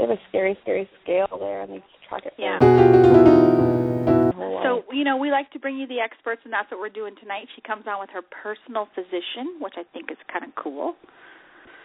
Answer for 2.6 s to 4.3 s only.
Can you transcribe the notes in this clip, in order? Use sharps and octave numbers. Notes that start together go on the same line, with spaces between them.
B2 F#4 G#4
F4 G4
F#4
F4
B2 E4
D#4 F4
B2
B2 E4 F#4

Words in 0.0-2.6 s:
They have a scary, scary scale there, and they track it for yeah.